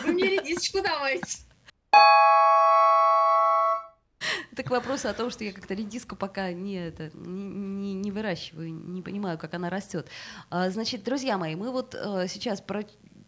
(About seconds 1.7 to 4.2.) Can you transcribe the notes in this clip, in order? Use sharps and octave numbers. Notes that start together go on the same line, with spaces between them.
E5 G#5 C#6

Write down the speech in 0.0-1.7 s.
Вы мне редисочку давайте.